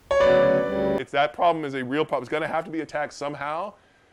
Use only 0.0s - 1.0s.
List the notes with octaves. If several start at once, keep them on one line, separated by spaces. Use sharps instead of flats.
C#5
D2 C#3 F#3 B3 B4 D5
D2 C#3 G3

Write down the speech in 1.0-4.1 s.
It's that problem is a real problem. It's going to have to be attacked somehow,